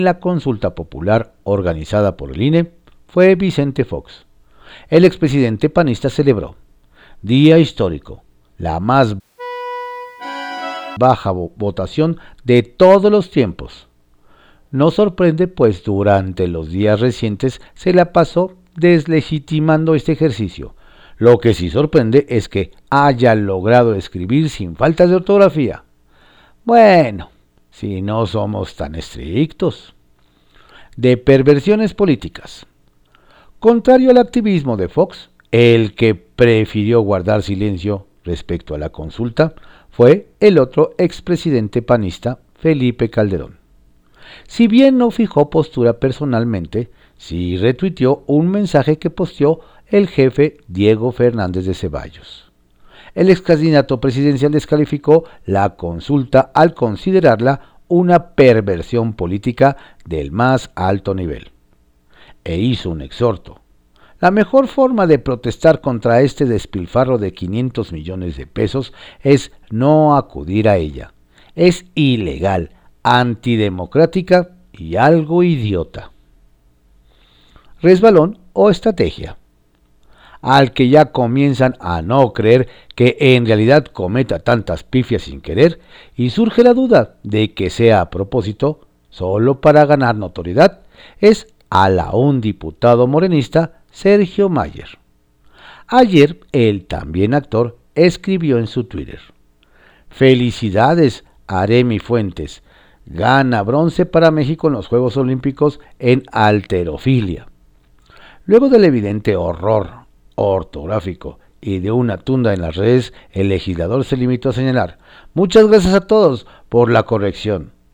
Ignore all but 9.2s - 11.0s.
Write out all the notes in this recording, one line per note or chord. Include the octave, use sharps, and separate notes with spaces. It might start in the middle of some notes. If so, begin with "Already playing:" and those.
B4
C#4 E4 F#5 G5 B5
C#4 E5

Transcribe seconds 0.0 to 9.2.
la consulta popular organizada por el INE fue Vicente Fox el expresidente panista celebró. Día histórico, la más